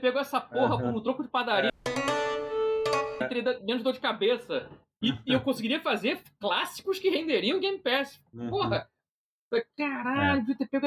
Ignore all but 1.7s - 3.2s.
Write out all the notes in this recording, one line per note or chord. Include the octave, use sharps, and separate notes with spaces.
B3
C#4
D4 A4
A4
D4
C#4